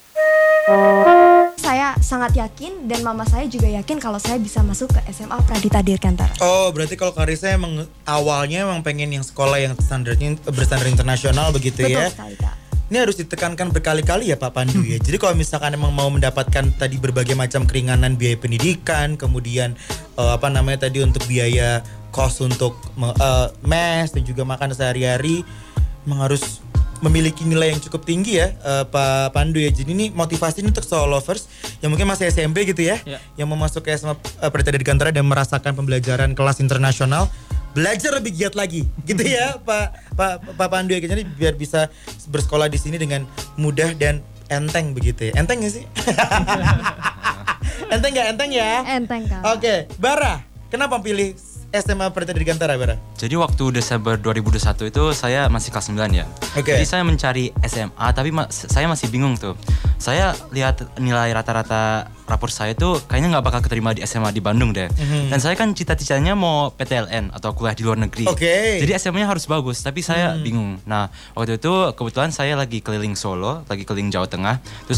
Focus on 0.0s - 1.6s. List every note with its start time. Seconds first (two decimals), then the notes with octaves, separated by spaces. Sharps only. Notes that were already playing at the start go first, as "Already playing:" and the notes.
0.16 D#5
0.69 G3
1.05 F4